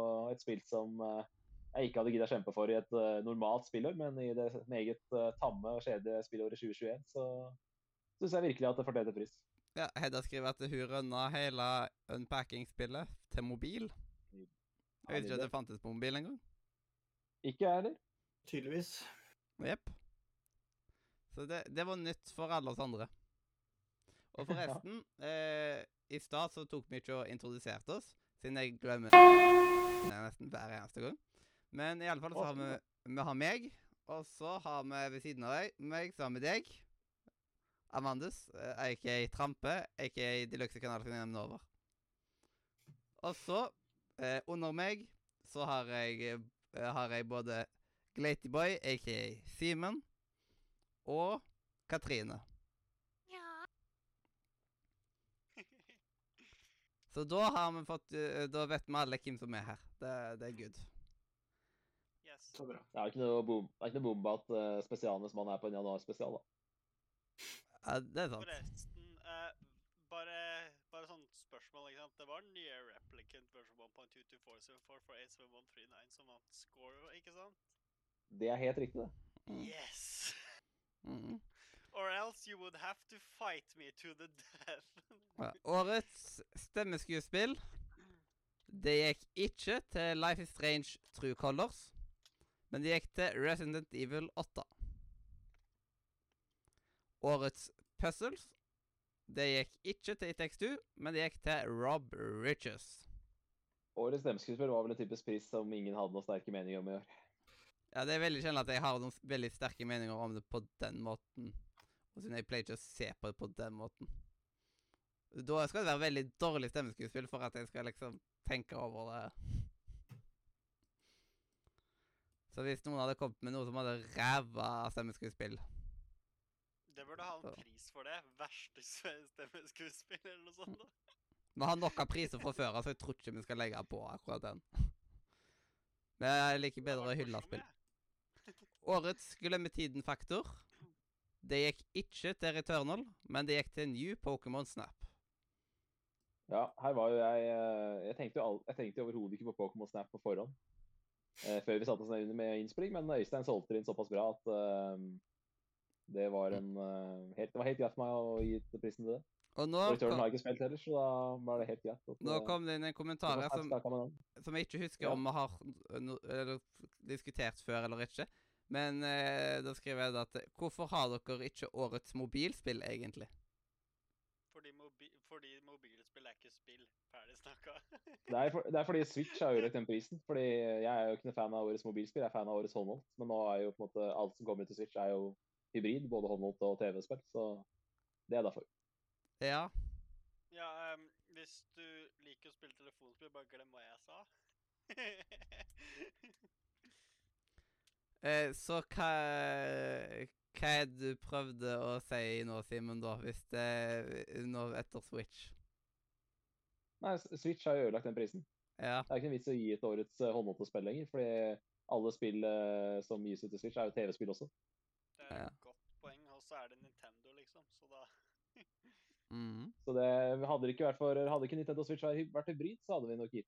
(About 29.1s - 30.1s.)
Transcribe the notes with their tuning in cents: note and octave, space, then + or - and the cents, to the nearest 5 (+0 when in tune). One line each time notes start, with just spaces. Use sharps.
F4 +40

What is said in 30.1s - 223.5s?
det nesten hver eneste gang. Men i alle fall så har vi, vi har meg, og så har vi ved siden av deg meg sammen med deg, Amandus, aka Trampe, aka Deluxe kanalfinalen over. Og så, eh, under meg, så har jeg, eh, har jeg både Glatyboy, aka Simen, og Katrine. Ja. Så da har vi fått eh, Da vet vi alle hvem som er her. Det, det er good. Yes. Så bra. Det er ikke noe, bom, det er ikke noe bombe at uh, spesialenes mann er på en januarspesial, da. Ja, det er sant. Forresten, uh, bare, bare sånn spørsmål, ikke sant. Det var den nye replicant version 1.22474487139 som vant score, ikke sant? Det er helt riktig, det. Mm. Yes. Mm. Or else you would have to fight me to the death. ja. Årets stemmeskuespill Det gikk ikke til Life is Strange True Colors, men det gikk til Resident Evil 8. Årets Puzzles Det gikk ikke til ITX2, men det gikk til Rob Riches. Årets stemmeskuespill var vel en typisk pris som ingen hadde noen sterke meninger om i år. Ja, det er veldig sjelden at jeg har noen veldig sterke meninger om det på den måten. Og siden jeg pleier ikke å se på det på den måten. Da skal det være veldig dårlig stemmeskuespill for at jeg skal liksom tenke over det. Så hvis noen hadde kommet med noe som hadde ræva stemmeskuespill Det burde ha en pris for det. Verste stemmeskuespill eller noe sånt. da. Vi har nok av priser fra før, så jeg tror ikke vi skal legge på akkurat den. Men jeg liker bedre å hylle spill. Årets glemmetiden-faktor. Det gikk ikke til Returnal, men det gikk til New Pokémon Snap. Ja, her var jo jeg eh, Jeg tenkte jo, jeg tenkte overhodet ikke på Pokémon Snap på forhånd. Eh, før vi satte oss ned med innspilling, men Øystein solgte det inn såpass bra at uh, det var en uh, helt, Det var helt greit for meg å gi prisen til det. Og nå Return har ikke spilt heller, så da var det helt greit. Nå kom det inn en kommentar her som, som, jeg ikke husker ja. om vi har no, diskutert før eller ikke. Men eh, da skriver jeg at Hvorfor har dere ikke årets mobilspill, egentlig? Fordi, mobi fordi mobilspill er ikke spill. Ferdig snakka. det, er for, det er fordi Switch har ødelagt den prisen. Fordi Jeg er jo ikke noen fan av årets mobilspill, jeg er fan av årets håndholdt. Men nå er jo på en måte alt som kommer til Switch, er jo hybrid. Både håndholdt og TV-spill. Så det er derfor. Ja. Ja, um, hvis du liker å spille telefonspill, bare glem hva jeg sa. eh, så hva Hva er det du prøvde å si nå, Simen, da, hvis det nå etter Switch? Nei, Switch har jo ødelagt den prisen. Ja. Det er ikke noen vits å gi et årets uh, håndholdte spill lenger, fordi alle spill uh, som gis ut til Switch, er jo TV-spill også. Det er et ja. godt poeng, og så er det Nintendo, liksom, så da Mm. Så det hadde ikke vært for Hadde ikke Nintendo Switch vært hybrid, så hadde vi nok gitt